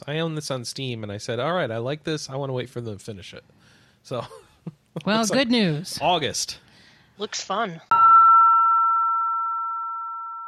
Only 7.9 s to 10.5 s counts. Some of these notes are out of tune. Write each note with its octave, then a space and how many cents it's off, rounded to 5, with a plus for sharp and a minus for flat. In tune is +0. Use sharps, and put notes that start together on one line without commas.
A#5 +0 E6 +30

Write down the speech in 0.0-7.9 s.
I own this on Steam, and I said, all right, I like this. I want to wait for them to finish it. So, Well, good like- news. August. Looks fun.